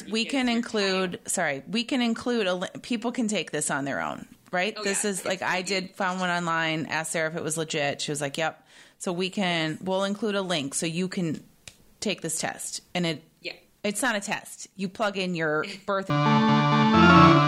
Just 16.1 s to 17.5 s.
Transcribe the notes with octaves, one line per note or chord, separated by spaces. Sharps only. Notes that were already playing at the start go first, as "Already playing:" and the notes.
Already playing: D3
A3
D3
A3
F2 E4
F4
C#4 E4
D3